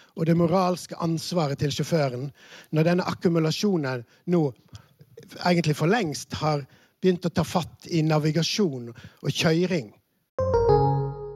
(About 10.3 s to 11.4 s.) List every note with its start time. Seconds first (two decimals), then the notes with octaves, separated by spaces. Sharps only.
10.39 F#2 C5
10.54 G#1 A#4
10.69 C#3 G#4